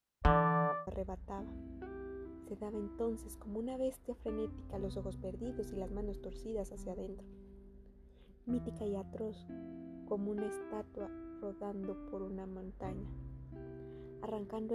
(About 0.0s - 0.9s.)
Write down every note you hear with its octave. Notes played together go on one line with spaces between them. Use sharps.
D3 E3 D5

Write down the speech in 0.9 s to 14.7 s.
arrebataba. Se daba entonces como una bestia frenética, los ojos perdidos y las manos torcidas hacia adentro. Mítica y atroz, como una estatua rodando por una montaña, arrancando